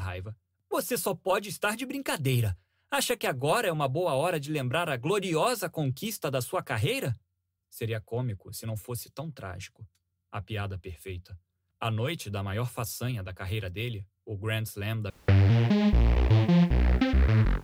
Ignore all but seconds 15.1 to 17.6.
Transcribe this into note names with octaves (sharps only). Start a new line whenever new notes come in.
G2
A#2
G#3
A#1
B1
A2
F3
B1
C4
C2
A2
F#1